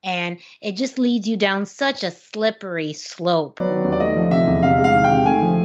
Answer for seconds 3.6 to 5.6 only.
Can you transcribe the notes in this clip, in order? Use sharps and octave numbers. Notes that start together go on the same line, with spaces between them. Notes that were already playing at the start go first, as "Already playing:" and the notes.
Already playing: F#3 B3 D5
D#3
D#2
D5
A3 D#5
F3
C3 E5
E2
C3 F5
G#3
F5
D#3
G5
C3
A3 G#5
F3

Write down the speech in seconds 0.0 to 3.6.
And it just leads you down such a slippery slope